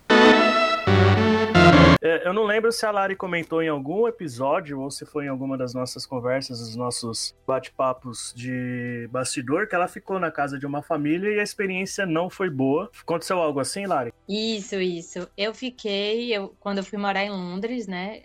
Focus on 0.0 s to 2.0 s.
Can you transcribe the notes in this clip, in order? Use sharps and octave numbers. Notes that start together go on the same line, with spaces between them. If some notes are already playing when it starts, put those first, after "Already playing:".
A3 B3 D#4 F#4 A4
E5
G2 F#3
A3
F2 D#3 F3 E5 F5
E2 D3 C#4 C5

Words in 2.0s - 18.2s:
É, eu não lembro se a Lari comentou em algum episódio ou se foi em alguma das nossas conversas, dos nossos bate-papos de bastidor, que ela ficou na casa de uma família e a experiência não foi boa. Aconteceu algo assim, Lari? Isso, isso. Eu fiquei, eu, quando eu fui morar em Londres, né?